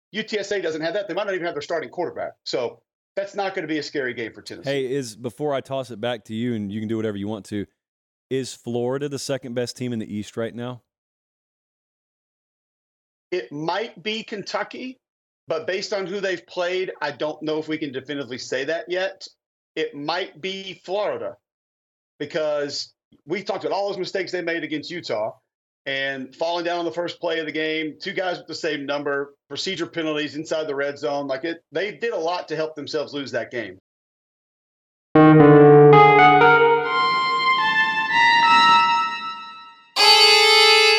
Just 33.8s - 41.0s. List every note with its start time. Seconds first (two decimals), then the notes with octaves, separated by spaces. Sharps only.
35.15 D#3
35.40 D3
35.93 G#4
36.19 F#5
36.41 A#4
36.88 C6
37.61 A5
38.11 A#5 B6
38.45 A#5 E6
39.97 G#4 A4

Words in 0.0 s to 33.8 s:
UTSA doesn't have that. They might not even have their starting quarterback. So that's not going to be a scary game for Tennessee. Hey, is before I toss it back to you and you can do whatever you want to, is Florida the second best team in the East right now? It might be Kentucky, but based on who they've played, I don't know if we can definitively say that yet. It might be Florida because we talked about all those mistakes they made against Utah and falling down on the first play of the game, two guys with the same number, procedure penalties inside the red zone. Like it, they did a lot to help themselves lose that game.